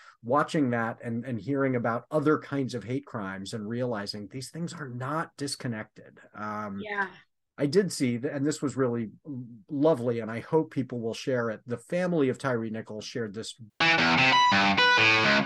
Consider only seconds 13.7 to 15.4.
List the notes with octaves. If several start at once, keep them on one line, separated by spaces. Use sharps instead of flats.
E3
E2
C3
B5
G2
B4
A2
C#2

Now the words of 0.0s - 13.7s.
watching that and, and hearing about other kinds of hate crimes and realizing these things are not disconnected. Um, yeah I did see, and this was really lovely, and I hope people will share it. The family of Tyre Nichols shared this